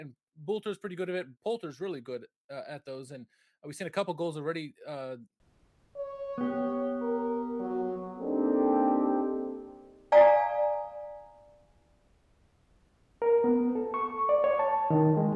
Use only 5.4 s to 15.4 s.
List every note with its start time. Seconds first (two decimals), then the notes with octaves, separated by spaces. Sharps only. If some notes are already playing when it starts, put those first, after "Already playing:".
5.97 C#5
6.38 B3 G4
7.02 A#4
7.59 F#3
8.20 A#3 C4 D4 D#4 G4 A4
10.12 D5 F5 G#5 A#5 D#6
13.22 A#4
13.44 B3
13.75 A4
13.94 C#6
14.29 D5
14.44 C#5
14.59 A5
14.90 D#3
15.17 G#3